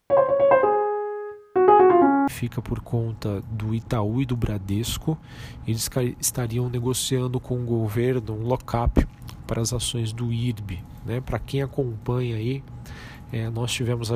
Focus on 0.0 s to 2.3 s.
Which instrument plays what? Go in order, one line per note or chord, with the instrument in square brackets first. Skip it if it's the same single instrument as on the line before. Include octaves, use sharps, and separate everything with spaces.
[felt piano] C#5
C5
C#5
C#5
C5
G#4
F#4
G#4
F#4
F4
C#4